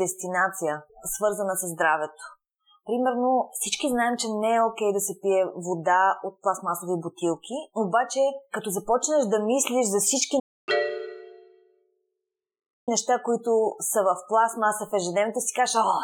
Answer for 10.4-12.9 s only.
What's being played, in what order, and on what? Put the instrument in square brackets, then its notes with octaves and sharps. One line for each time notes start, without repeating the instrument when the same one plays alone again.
[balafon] F#4 G#4 A4 D5 F5